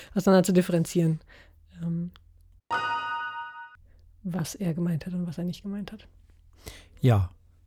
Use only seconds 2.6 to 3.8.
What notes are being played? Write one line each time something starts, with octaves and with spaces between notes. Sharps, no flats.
A#5 D#6 F#6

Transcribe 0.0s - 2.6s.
Auseinander zu differenzieren, ähm,